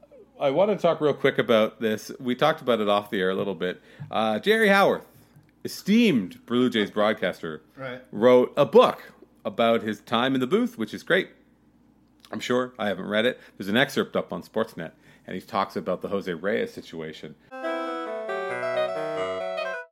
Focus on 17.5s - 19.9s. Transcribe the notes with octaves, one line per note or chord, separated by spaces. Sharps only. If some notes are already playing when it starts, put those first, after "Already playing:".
Already playing: C4
B3 E4
B3
A3
F#3 G4
B2
E5
F#3 D#5
D#3 E5
F#2
F#3
F#3 D#5
C5
B4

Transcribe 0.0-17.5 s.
I want to talk real quick about this. We talked about it off the air a little bit. Uh, Jerry Howarth, esteemed Blue Jays broadcaster, Right. wrote a book about his time in the booth, which is great. I'm sure I haven't read it. There's an excerpt up on Sportsnet, and he talks about the Jose Reyes situation,